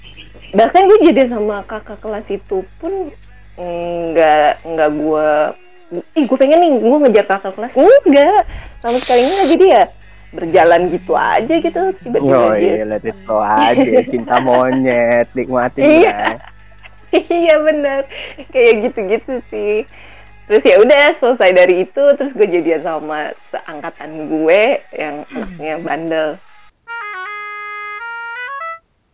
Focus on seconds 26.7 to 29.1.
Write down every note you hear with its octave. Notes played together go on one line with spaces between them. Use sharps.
A#4
G#4
F#4
G#4
A#4
B4
C#5
E5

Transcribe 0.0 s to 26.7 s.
bahkan gue jadi sama kakak kelas itu pun nggak nggak gue ih gue pengen nih gue ngejar kakak kelas enggak sama sekali enggak jadi ya berjalan gitu aja gitu tiba-tiba Oh iya, let it go aja. Cinta monyet, nikmatin Iya. Ya. iya benar kayak gitu-gitu sih. Terus ya udah selesai dari itu terus gue jadian sama seangkatan gue yang anaknya bandel.